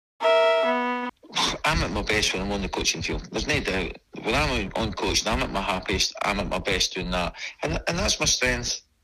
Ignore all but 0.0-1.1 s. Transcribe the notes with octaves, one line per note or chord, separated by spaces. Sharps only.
A#4 E5
B3